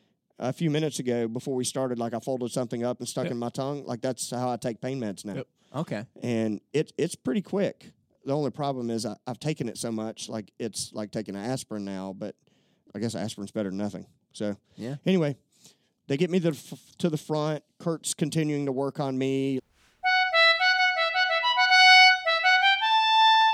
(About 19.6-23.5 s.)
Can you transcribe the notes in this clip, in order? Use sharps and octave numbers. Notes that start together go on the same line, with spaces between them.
F#5
E5
F#5
F#5
E5
F#5
E5
B5
F#5
F#5
E5
F#5
G5
A5